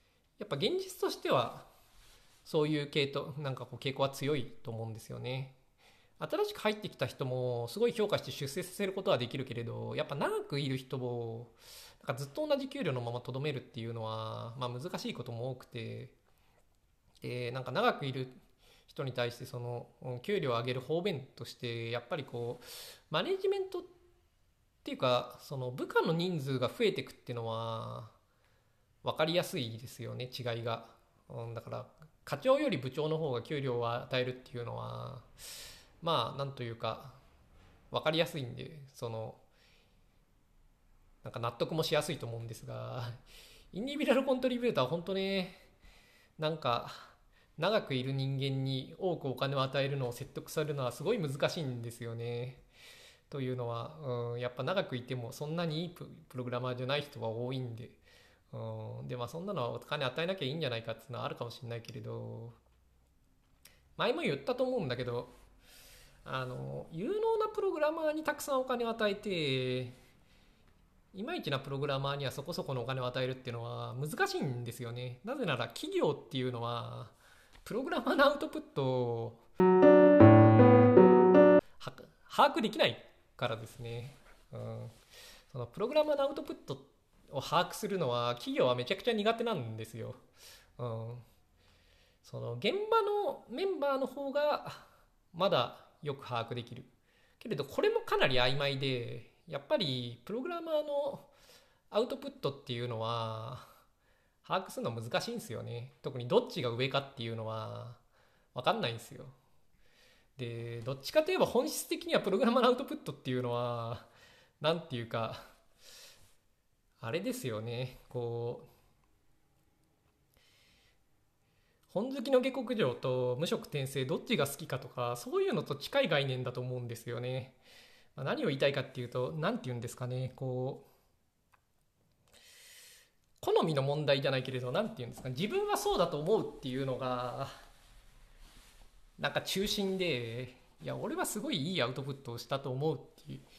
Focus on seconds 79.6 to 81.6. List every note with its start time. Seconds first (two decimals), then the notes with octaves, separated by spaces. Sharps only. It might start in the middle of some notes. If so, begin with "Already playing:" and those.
Already playing: F#3
79.82 D4
80.20 A2
80.59 B3
80.97 F#3
81.34 D4